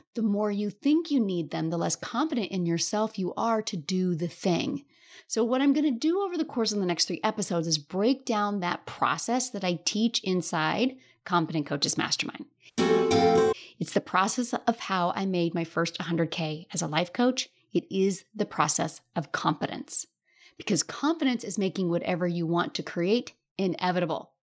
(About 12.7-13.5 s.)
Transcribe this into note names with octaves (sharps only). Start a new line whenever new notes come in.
F2 G3 C4 F#4 A4 G#5
F2 A2 C4 A4 F5 G5
F#4 C5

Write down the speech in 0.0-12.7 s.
The more you think you need them, the less confident in yourself you are to do the thing. So what I'm going to do over the course of the next three episodes is break down that process that I teach inside Confident Coaches Mastermind.